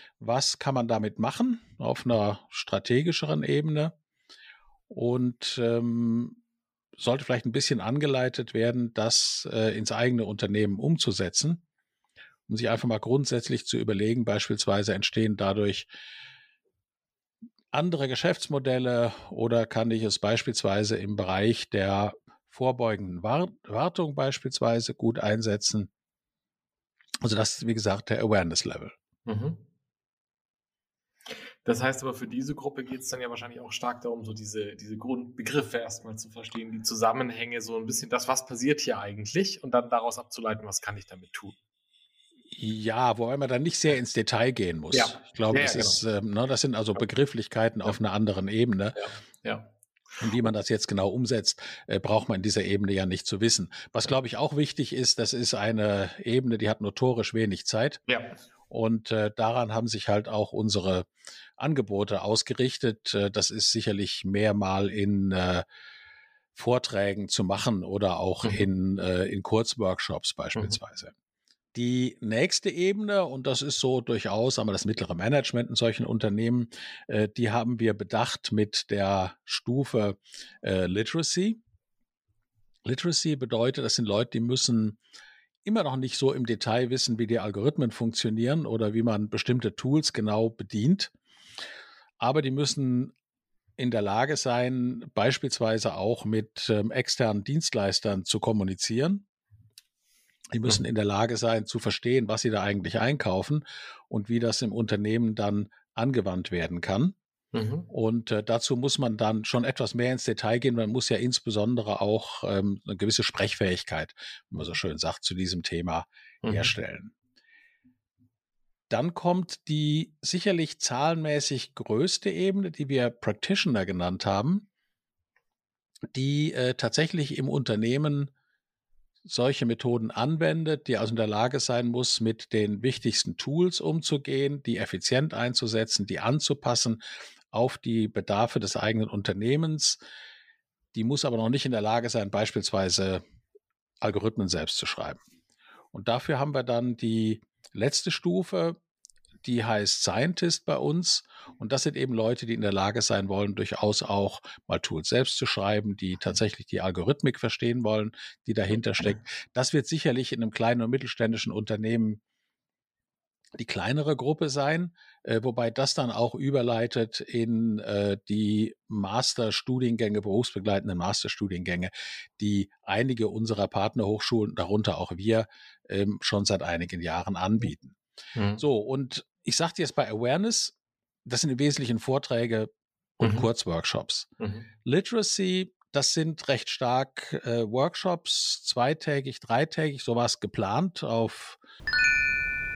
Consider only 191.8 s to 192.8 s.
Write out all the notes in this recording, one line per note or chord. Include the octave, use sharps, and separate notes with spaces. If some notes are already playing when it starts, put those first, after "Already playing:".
A6
F#6
D#7
D7